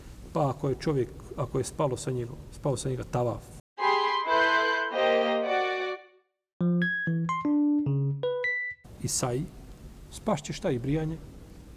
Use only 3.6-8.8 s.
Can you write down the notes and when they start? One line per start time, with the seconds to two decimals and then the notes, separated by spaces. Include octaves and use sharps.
3.78 G4 G#4 B5 C6
4.24 E4 A4 B4 C6 F#6 G6
4.91 A#3 G4 C5 D#5
5.44 F#4 D5 F#5
6.61 F3
6.82 G#6
7.07 E3
7.29 C6
7.45 D4
7.86 C#3
8.23 B4
8.44 B6